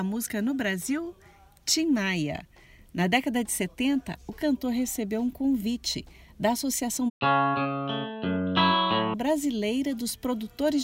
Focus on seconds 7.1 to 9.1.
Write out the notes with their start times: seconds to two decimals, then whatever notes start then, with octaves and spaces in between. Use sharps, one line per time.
7.22 C#3 C#4
7.57 C#3
7.89 A3
8.23 F#2
8.56 F#3 E4
8.91 A2